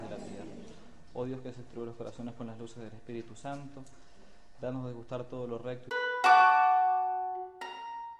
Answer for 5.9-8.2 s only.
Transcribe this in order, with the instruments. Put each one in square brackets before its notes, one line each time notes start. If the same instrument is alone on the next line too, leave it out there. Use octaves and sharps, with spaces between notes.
[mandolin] B4
F#4 A5 D6
A#5